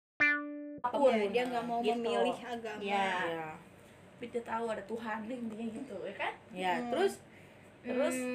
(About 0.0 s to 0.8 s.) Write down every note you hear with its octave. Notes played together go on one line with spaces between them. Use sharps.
D4